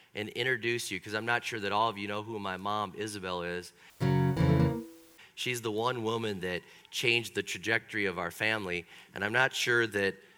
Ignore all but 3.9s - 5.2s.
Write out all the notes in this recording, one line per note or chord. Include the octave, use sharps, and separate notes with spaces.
F#2 C#3 F#3
F2 C#3 E3 A#3
A3
A#3